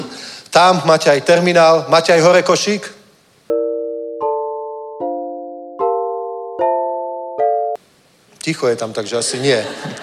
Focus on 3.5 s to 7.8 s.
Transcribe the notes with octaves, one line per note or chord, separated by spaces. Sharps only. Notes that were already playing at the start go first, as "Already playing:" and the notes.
Already playing: E4 A#4 D5
A4 D5 A5 C6
D4 F4 C5 F5
G4 A#4 F5 A5 C6
F4 C5 E5 A5
A4 D5 F5